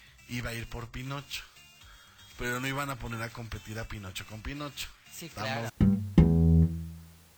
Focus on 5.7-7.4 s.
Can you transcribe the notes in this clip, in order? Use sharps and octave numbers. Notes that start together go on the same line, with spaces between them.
G2
E2